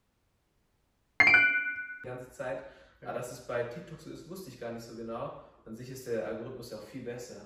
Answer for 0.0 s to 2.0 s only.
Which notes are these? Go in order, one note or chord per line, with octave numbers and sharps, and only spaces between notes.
C7
D7
F#6